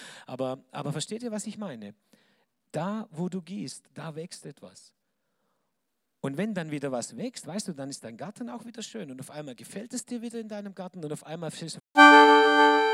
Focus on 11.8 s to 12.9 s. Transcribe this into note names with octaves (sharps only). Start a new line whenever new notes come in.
D4 G5
A4
D4
D4
A4
A4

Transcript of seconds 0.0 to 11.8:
Aber, aber versteht ihr, was ich meine? Da, wo du gehst, da wächst etwas. Und wenn dann wieder was wächst, weißt du, dann ist dein Garten auch wieder schön und auf einmal gefällt es dir wieder in deinem Garten und auf einmal stellst du